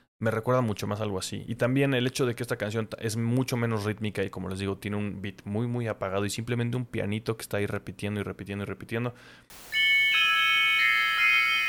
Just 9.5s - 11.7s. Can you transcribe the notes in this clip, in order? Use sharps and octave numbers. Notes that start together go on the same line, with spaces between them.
A6 C#7 F#7 G7
E6 G#6 D#7 E7 G7
A6 A#6 C7
E6 F6 C7 C#7 D#7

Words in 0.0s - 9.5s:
me recuerda mucho más algo así. Y también el hecho de que esta canción es mucho menos rítmica y como les digo, tiene un beat muy muy apagado y simplemente un pianito que está ahí repitiendo y repitiendo y repitiendo,